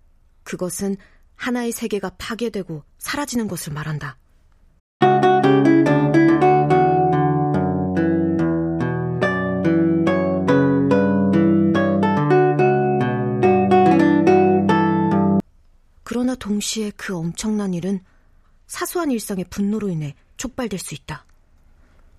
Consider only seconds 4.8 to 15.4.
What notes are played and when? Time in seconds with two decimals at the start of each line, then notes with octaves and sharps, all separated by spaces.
5.02 C#2 F#4
5.23 F#4
5.43 C#3 G4
5.65 E4
5.86 D2 D4
6.14 E4
6.28 D3
6.42 F#4
6.70 E2 F#4
7.13 D3
7.54 F#2
7.97 E3
8.39 E2
8.80 B2
9.22 F#2 D5
9.65 E3
10.07 F#2 C#5
10.48 C#3 B4
10.91 G2 B4
11.33 E3
11.74 G2 C#5
12.03 A4
12.17 D3
12.30 F#4
12.59 C#2 F#4
13.01 B2
13.43 G2 F#4
13.71 F#4
13.86 E3
13.91 C#4
13.99 D4
14.27 G2 F#4
14.69 E3 A4
15.11 G2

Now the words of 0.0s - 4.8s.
그것은 하나의 세계가 파괴되고 사라지는 것을 말한다.